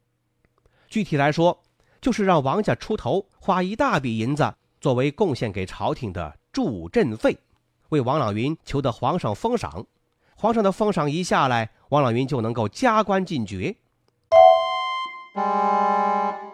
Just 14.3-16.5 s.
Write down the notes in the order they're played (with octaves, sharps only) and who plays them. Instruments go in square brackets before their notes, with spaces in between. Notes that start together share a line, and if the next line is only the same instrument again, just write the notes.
[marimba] E5 F#5 [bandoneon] C6
[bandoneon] G3 G#3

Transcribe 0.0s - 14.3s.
具体来说，就是让王家出头，花一大笔银子作为贡献给朝廷的助阵费，为王朗云求得皇上封赏。皇上的封赏一下来，王朗云就能够加官进爵。